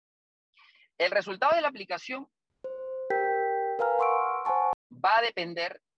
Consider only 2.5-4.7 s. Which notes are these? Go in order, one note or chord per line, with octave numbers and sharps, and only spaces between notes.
C5
G4 A#4 G5 G6 B6
A#4 B4 F5 G#5 A#5 F6
F#5 C6 C#6 E6 D7
C5 F#5 G#5 A5 C#6